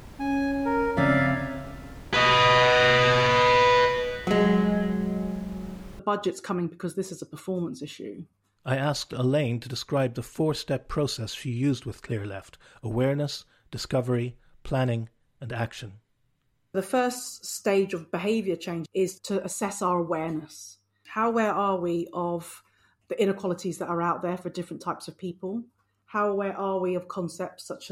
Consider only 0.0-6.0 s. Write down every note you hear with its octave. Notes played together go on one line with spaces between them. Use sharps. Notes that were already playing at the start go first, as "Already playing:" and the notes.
C#4 G#5
A#4
C#3 C4 C#4 D5 E5 F5
B4 D#5
F#3 G#3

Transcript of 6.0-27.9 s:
budget's coming because this is a performance issue. I asked Elaine to describe the four step process she used with ClearLeft awareness, discovery, planning, and action. The first stage of behaviour change is to assess our awareness. How aware are we of the inequalities that are out there for different types of people? How aware are we of concepts such